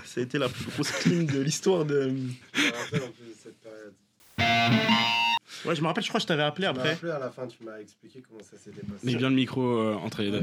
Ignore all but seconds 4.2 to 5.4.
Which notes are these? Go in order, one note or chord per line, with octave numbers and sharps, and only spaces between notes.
A#2 F5
A3
A#5 C6